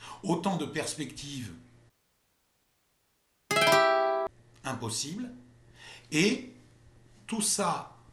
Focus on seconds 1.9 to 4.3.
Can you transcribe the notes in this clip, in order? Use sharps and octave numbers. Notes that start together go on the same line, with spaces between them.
G#4
E5
G5
E4
G4